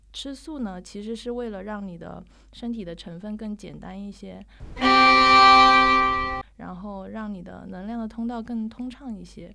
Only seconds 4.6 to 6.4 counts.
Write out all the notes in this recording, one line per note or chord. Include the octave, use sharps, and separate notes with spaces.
C4 G4